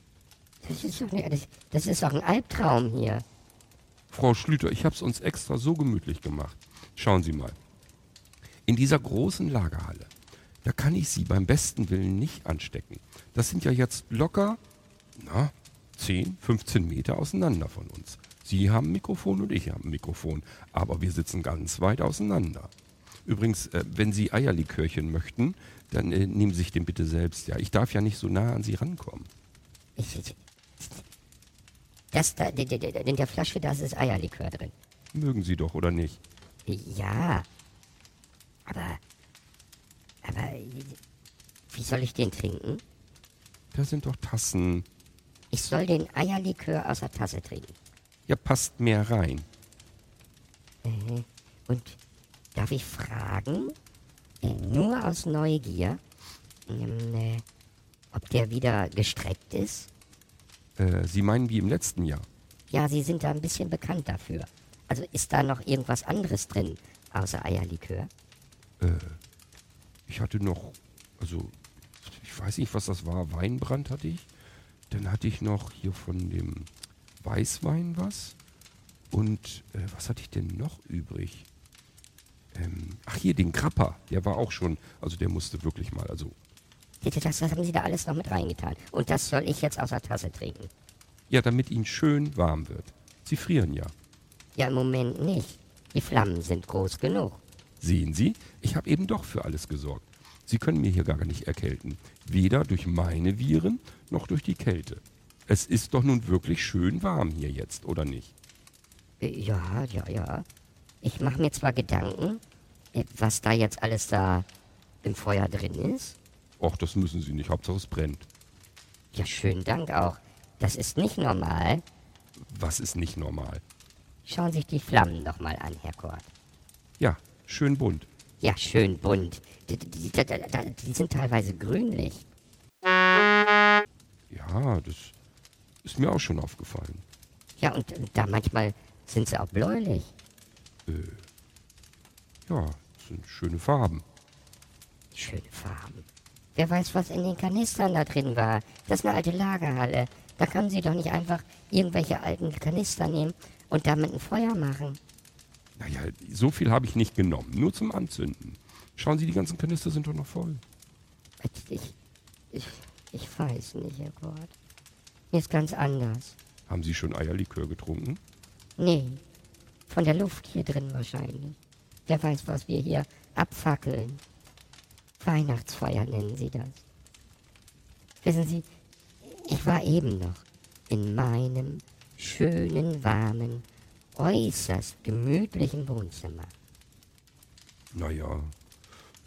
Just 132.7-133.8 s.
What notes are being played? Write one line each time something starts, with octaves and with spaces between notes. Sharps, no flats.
F#3
G#3
G#3